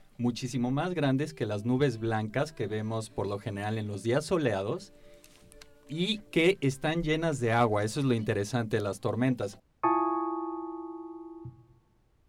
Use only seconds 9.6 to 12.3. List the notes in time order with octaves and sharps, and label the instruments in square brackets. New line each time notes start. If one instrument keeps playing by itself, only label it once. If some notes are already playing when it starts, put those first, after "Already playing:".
[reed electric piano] E4 F4 G#5 A5 C#6 D#6